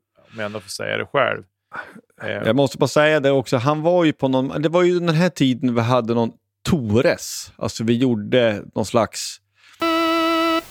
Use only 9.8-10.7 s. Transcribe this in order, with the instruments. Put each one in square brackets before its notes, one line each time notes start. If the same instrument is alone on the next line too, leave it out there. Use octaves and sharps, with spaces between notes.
[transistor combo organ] E4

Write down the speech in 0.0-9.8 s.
om jag ändå får säga det själv. Eh, Jag måste bara säga det också, han var ju på någon, det var ju den här tiden vi hade någon Tores. Alltså vi gjorde någon slags,